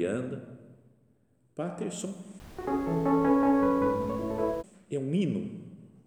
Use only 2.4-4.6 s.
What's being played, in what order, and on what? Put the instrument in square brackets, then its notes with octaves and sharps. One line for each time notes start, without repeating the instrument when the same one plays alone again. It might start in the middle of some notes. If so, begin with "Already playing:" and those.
[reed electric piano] F#4
C#4 G#4
E3 A4
C#4 A4
C#4 B4
C#4 A4
F#2 B4
G#2 B4
A3
C#5
E4
A4
E4 B4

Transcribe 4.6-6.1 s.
é um hino